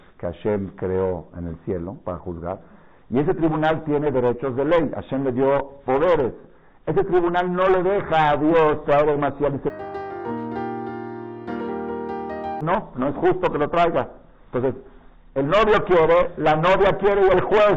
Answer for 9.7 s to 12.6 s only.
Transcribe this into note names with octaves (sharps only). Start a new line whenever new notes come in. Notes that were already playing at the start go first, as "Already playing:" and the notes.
Already playing: G1 G2 G3 D#4 D#5
G4
G4
F4
A#2 A#3 D#4 A#4
F4
G4
F4
D#2 D#3 G3 A#3 F4
A#4
G4
A#4
G4
D#5
G5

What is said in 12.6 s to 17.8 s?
no, no es justo que lo traiga. Entonces, el novio quiere, la novia quiere y el juez